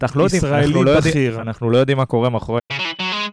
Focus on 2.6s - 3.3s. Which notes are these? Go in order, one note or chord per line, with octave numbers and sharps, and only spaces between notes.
C#3
F#3
E3
F#3
G#3